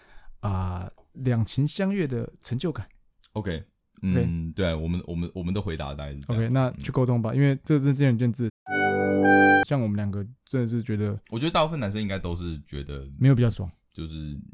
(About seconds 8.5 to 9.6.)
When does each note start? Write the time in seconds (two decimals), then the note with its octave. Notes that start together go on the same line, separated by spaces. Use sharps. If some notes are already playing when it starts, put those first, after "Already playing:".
8.69 G2 D3 G3 B3 D4 F#5
9.23 G5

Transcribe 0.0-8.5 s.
啊两情相悦的成就感。OK。嗯，对，我们我们我们的回答大概是这样。OK，那去沟通吧，因为这是见仁见智。